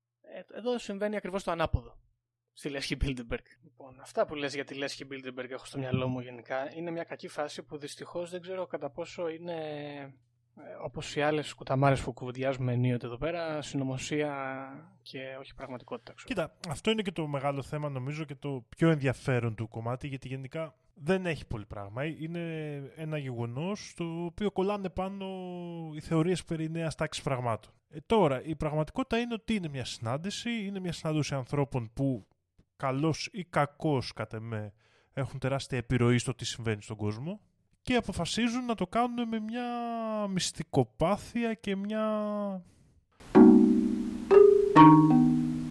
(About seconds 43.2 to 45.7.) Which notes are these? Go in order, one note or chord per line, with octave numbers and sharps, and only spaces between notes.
G#3 A#3 B3 C#4 D#4 F#4
G4 G#4
D#3 D4 D#4 A#5 C#6
B3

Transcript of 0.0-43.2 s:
Ε, εδώ συμβαίνει ακριβώς το ανάποδο. Στη Λέσχη Μπίλντεμπεργκ. Λοιπόν, αυτά που λες για τη Λέσχη Μπίλντεμπεργκ έχω στο μυαλό μου γενικά. Είναι μια κακή φάση που δυστυχώς δεν ξέρω κατά πόσο είναι ε, Όπως οι άλλες κουταμάρες που κουβεντιάζουμε ενίοτε εδώ πέρα, συνωμοσία και όχι πραγματικότητα. Ξέρω. Κοίτα, αυτό είναι και το μεγάλο θέμα νομίζω και το πιο ενδιαφέρον του κομμάτι, γιατί γενικά δεν έχει πολύ πράγμα. Είναι ένα γεγονός το οποίο κολλάνε πάνω οι θεωρίες περί νέα τάξη πραγμάτων. Ε, τώρα, η πραγματικότητα είναι ότι είναι μια συνάντηση, είναι μια συνάντηση ανθρώπων που καλό ή κακό κατά με έχουν τεράστια επιρροή στο τι συμβαίνει στον κόσμο και αποφασίζουν να το κάνουν με μια μυστικοπάθεια και μια